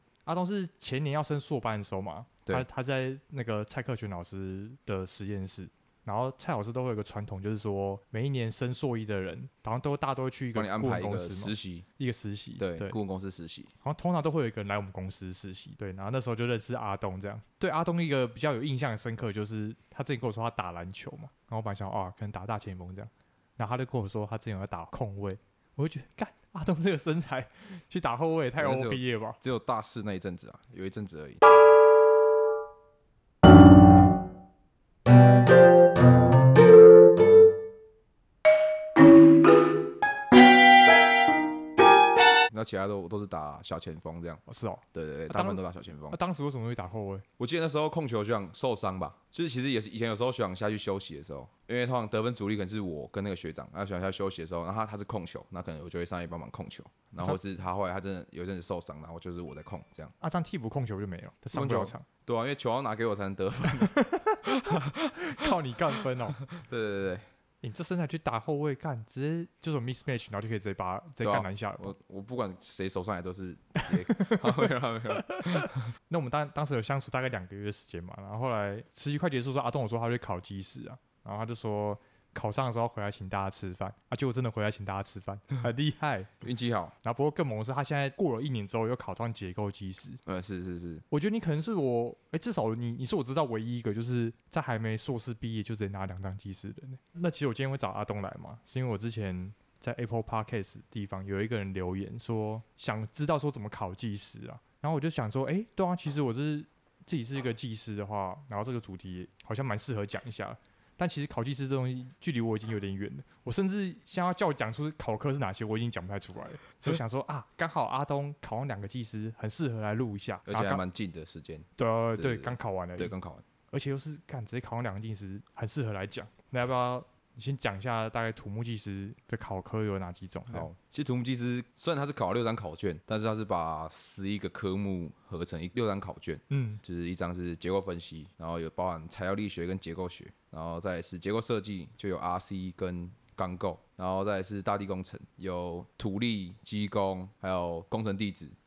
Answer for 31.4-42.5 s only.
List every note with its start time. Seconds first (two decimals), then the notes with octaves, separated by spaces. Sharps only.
31.42 A4 D5 G#5 B5 D6 F6
33.43 A1 F#2 D#3 D4 F#7
35.06 B2 G3
35.47 F3 G4 C5
35.96 F2 G#2 B2
36.32 C3
36.56 F3 A4 A#4
37.17 G2 A4
38.45 D#5
38.96 D#3 C4 C#4 E4
39.44 F4 G#4 B4
40.02 G#5
40.32 B3 F#4 F5 G5 B6
40.87 A#4 E5 G#5
41.28 D#4
41.78 F4 G4 A#4 G#5
42.17 A#4 F#5 A5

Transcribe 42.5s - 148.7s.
那其他都都是打小前锋这样。哦，是哦，对对对，大部分都打小前锋。那当时为什么会打后卫？我记得那时候控球学长受伤吧，就是其实也是以前有时候学长下去休息的时候，因为通常得分主力可能是我跟那个学长，然后学长下去休息的时候，然后他他是控球，那可能我就会上去帮忙控球。然后是他后来他真的有一阵子受伤，然后就是我在控这样。啊，这样替补控球就没了，上不了场。对啊，因为球要拿给我才能得分，靠你干分哦。对 对对。你这身材去打后卫干，直接就是 mismatch，然后就可以直接把直接干篮下来。我我不管谁手上来都是直接。没有没有。那我们当当时有相处大概两个月的时间嘛，然后后来实习快结束时候，阿东我说他去考技师啊，然后他就说。考上的时候回来请大家吃饭，啊，结果真的回来请大家吃饭， 很厉害，运气好。然后不过更猛的是，他现在过了一年之后又考上结构技师。呃，是是是，我觉得你可能是我，哎、欸，至少你你是我知道唯一一个就是在还没硕士毕业就直接拿两张技师的人。那其实我今天会找阿东来嘛，是因为我之前在 Apple Podcast 地方有一个人留言说想知道说怎么考技师啊，然后我就想说，哎、欸，对啊，其实我是 自己是一个技师的话，然后这个主题好像蛮适合讲一下。但其实考技师这东西距离我已经有点远了，我甚至想要叫我讲出考科是哪些，我已经讲不太出来了。所以我想说啊，刚好阿东考完两个技师，很适合来录一下，而且还蛮近的时间。对对，刚考完了。对，刚考完，而且又是看直接考完两个技师，很适合来讲。那要不要？你先讲一下大概土木技师的考科有哪几种？好，其实土木技师虽然他是考了六张考卷，但是他是把十一个科目合成一六张考卷。嗯，就是一张是结构分析，然后有包含材料力学跟结构学，然后再是结构设计，就有 RC 跟钢构，然后再是大地工程，有土力、机工，还有工程地质，